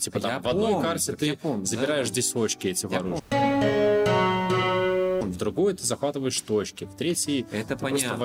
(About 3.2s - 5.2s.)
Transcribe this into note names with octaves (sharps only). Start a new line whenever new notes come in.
C#4
G#3
F#3
F#3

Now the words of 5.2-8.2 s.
в другой ты захватываешь точки, в третьей Это ты просто понятно.